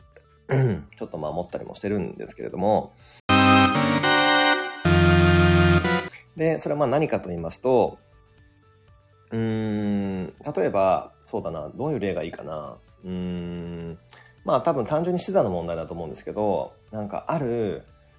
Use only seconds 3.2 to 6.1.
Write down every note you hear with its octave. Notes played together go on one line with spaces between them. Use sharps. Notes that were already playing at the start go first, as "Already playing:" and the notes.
G2 C4 D#4 G5 D#6 E6
D3 A#3 C#4
D4 F#4 C5 G5 A#5
F2 D#3 F3
F3 F#3 B4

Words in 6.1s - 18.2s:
で、それはまあ何かと言いますと、うーん、例えば、そうだな、どういう例がいいかな。うーん、まあ多分単純に視座の問題だと思うんですけど、なんかある、